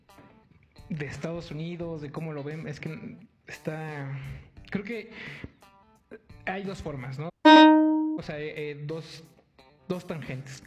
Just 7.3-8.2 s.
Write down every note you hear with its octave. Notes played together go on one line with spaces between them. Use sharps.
D#4